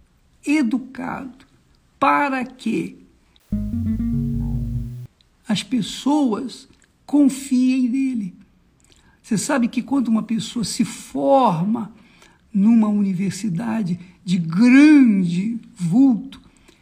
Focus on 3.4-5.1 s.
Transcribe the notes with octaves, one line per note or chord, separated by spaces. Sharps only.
G#1 G#3
F#2 A#3
A3
G#1
A#3
C#3
G#1
B2
B2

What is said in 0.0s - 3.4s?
educado, para que